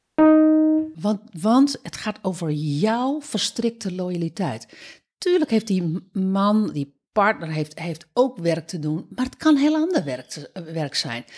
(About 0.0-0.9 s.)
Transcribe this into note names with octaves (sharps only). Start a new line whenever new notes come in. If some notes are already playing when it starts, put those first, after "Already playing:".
D#4